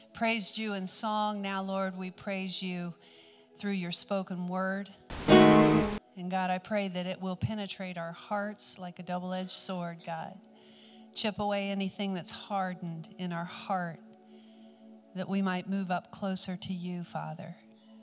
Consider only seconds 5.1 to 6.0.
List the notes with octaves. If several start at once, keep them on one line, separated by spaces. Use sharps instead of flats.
D#3 G#3 A3 D#4 F#4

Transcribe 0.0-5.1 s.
praised you in song. Now, Lord, we praise you through your spoken word.